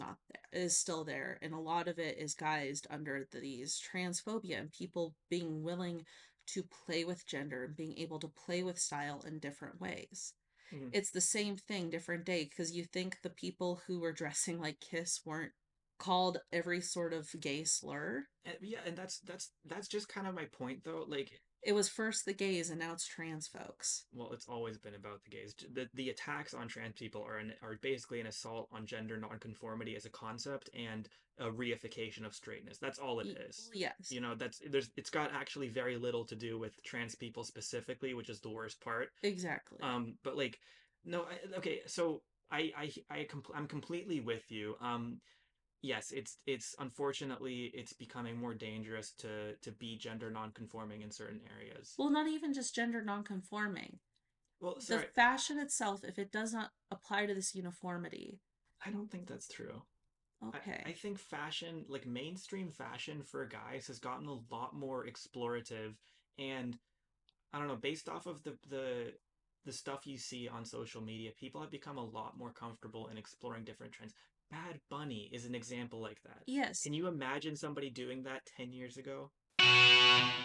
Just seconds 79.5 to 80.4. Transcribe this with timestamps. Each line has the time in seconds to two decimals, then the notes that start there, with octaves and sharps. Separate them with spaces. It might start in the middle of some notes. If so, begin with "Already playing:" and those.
79.60 B2 F#4